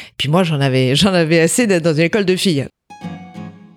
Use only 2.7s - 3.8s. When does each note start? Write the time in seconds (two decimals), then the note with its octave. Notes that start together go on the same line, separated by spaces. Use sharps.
2.90 G#5
3.01 F#2 E3 A#3 C#4 F#5
3.34 G#2 E3 G#3 C#4